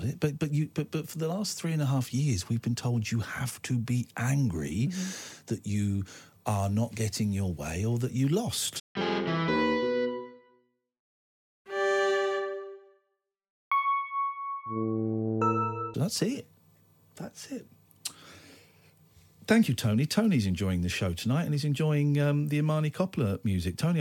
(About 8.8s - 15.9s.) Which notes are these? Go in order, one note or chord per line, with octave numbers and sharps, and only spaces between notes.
F2 G3 G#4
E3
D#2 B4
B2
G4 D5
C#6
A2
A#4 E6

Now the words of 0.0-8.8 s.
it. But but you but but for the last three and a half years, we've been told you have to be angry mm-hmm. that you are not getting your way or that you lost.